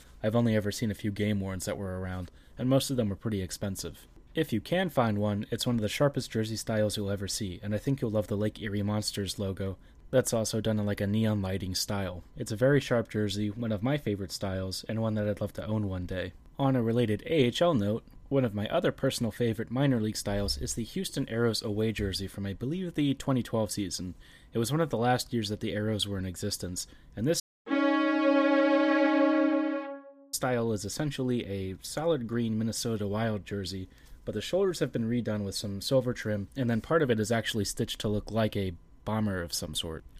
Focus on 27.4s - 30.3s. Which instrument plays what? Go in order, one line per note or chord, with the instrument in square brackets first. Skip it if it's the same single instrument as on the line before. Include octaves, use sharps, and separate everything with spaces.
[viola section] C#4 [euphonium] D#4